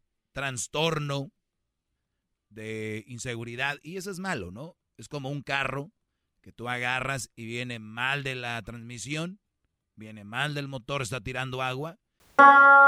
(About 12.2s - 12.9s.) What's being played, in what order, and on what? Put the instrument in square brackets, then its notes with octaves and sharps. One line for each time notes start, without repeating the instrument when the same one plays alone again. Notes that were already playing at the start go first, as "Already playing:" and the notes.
[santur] C#4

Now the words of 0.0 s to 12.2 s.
trastorno de inseguridad y eso es malo, ¿no? Es como un carro que tú agarras y viene mal de la transmisión, viene mal del motor, está tirando agua.